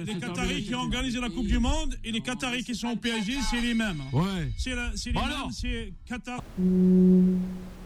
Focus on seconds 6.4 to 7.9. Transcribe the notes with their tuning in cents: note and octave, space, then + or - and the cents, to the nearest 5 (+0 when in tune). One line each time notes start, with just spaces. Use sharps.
F#3 -15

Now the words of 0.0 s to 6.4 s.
Les, Qataris qui ont organisé la Coupe du Monde et les Qataris qui sont au PSG, c'est les mêmes. Ouais. C'est les Bon, mêmes, c'est Qatar.